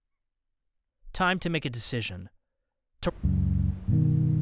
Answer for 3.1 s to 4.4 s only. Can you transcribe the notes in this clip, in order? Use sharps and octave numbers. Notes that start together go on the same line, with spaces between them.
C#2 F#2
G2 B2 D#3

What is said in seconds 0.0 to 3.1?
Time to make a decision. To